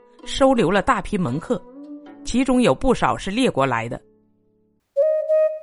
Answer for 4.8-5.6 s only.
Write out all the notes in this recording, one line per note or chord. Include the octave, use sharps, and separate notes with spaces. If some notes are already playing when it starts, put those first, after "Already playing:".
C#5
D#5
D#5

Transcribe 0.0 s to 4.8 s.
收留了大批门客，其中有不少是列国来的。